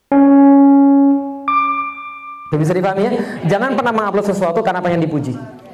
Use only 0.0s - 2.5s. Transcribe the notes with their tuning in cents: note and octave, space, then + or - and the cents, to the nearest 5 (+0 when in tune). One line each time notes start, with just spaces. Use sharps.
C#4 +5
D6 +15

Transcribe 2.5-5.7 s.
itu? Bisa dipahami ya? Jangan pernah mengupload sesuatu karena pengen dipuji.